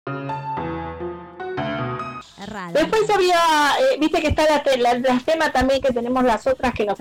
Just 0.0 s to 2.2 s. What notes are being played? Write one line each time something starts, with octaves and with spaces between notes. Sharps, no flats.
C#3
A5
E2
F3
F#4
D2
B2
D#6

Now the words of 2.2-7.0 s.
Después había, eh, viste que está la, la- las temas también que tenemos las otras que nos